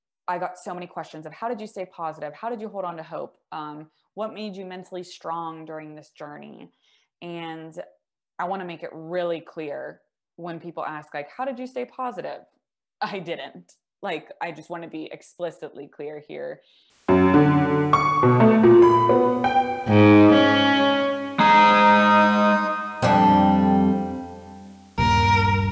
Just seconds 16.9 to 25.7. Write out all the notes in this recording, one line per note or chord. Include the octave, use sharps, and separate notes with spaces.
F#2
D3
C#6
B2
A3
A#2
B5
B3
G5
G#2
C#4
G#3 D#4 A#5 D#6
F2 G3 D4
D#1 G2 A#4